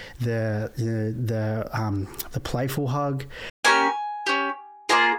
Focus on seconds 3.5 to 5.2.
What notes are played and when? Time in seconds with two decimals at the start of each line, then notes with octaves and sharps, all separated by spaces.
3.65 A#3 C#4 G4 G#5
4.26 C#4 G4
4.89 A#3 F4 G#4 A#5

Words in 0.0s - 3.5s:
the the the um, the playful hug,